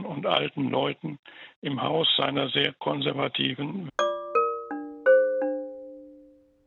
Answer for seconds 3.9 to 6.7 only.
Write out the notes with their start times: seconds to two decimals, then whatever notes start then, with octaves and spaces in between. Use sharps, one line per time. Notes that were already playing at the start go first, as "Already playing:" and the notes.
3.99 F4 D5 D6
4.35 A#4
4.71 D4
5.06 G#4 C5
5.41 D4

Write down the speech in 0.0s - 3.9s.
und alten Leuten im Haus seiner sehr konservativen